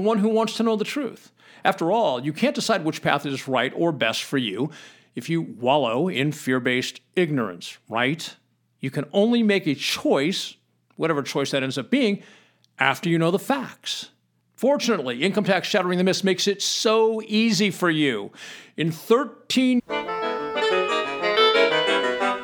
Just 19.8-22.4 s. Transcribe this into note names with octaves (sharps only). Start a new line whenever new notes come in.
E3 A3 D4
F3 A4
G#3 B3 E4
D3
G3 B3 D4
A4
F#3 G#4
A#3 D#4
C#3
F3 G#3
B2 A4
G#3 C#4 E4 A#4
D#3 B4
G3 A#3 C#4 E4
B2
G3 B3